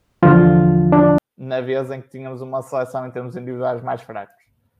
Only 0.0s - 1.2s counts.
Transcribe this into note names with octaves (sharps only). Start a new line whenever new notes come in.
E2 D3 F3 F4
D4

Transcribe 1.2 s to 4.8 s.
na vez em que tínhamos uma seleção em termos individuais mais fracos,